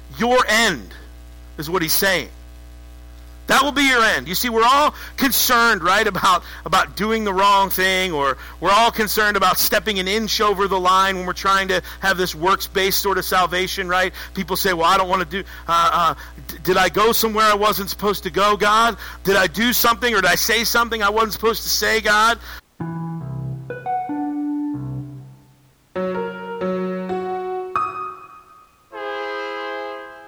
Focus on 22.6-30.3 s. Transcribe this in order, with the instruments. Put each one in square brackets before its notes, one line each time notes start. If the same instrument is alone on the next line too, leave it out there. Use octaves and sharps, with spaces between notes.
[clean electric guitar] E3
C2
B4
F#5
D4
C2
[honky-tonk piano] F#3
A#4
F#3
F#4
D#6
[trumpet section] E4 G#4 C5